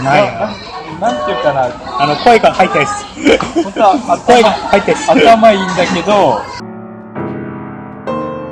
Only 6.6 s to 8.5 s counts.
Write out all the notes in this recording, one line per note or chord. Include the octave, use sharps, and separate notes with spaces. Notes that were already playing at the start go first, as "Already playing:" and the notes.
Already playing: A#1 A2 F#3
G1 F2 C3 E3 G#3
F1 D#2 D#3 C5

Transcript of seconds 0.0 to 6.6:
ないよななんていうかな、あの、声が入ったやつ。本当は声が頭入ったやつ。頭いいんだけど、